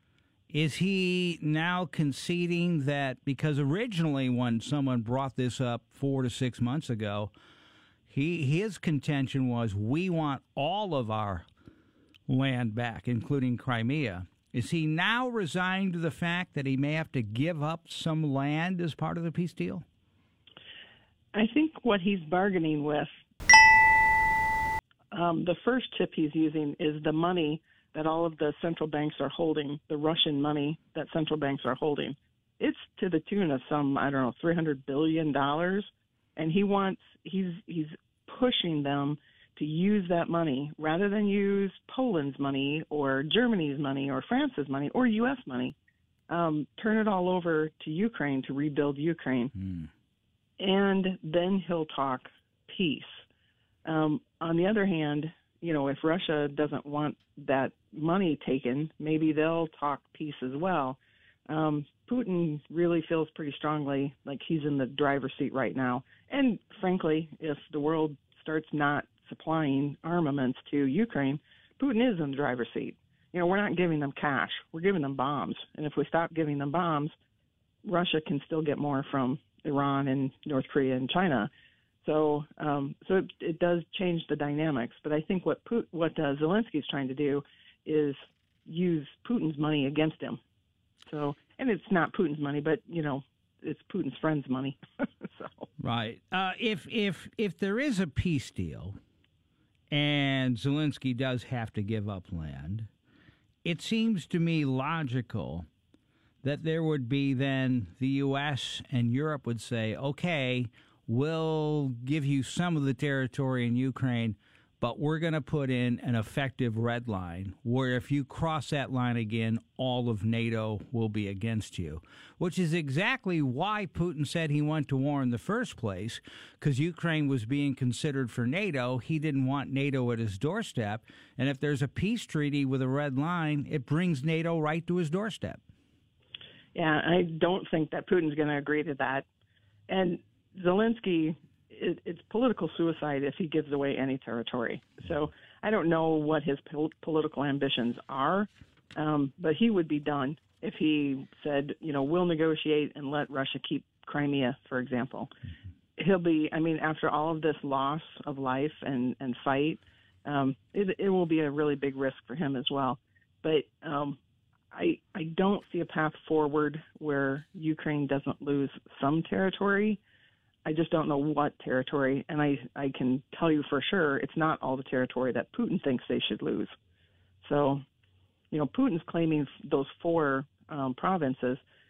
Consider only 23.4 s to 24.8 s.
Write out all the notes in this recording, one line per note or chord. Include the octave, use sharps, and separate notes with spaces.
A5 B6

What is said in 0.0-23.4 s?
is he now conceding that because originally when someone brought this up four to six months ago, he his contention was we want all of our land back, including Crimea. Is he now resigned to the fact that he may have to give up some land as part of the peace deal? I think what he's bargaining with,